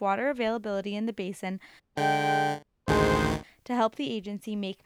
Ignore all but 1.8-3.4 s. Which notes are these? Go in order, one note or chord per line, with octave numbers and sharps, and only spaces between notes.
D3 G#3 G5
A1 D2 D#3 G#3 G#4 C5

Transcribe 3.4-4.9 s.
to help the agency make